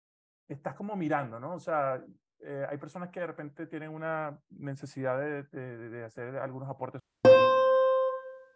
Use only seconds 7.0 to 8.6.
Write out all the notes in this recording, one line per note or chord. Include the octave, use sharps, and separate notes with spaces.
C5